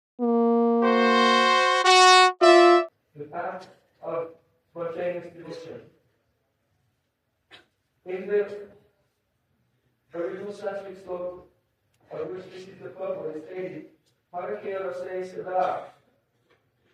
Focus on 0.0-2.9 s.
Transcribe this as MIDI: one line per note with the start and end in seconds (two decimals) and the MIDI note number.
0.21 1.60 58
0.83 1.80 66
0.83 1.80 72
1.85 2.26 66
2.42 2.77 65
2.42 2.82 74
2.42 2.82 76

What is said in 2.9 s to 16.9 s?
the path of spontaneous devotion. In the original Sanskrit sloka, of which is the purport, it stated, Parakela says that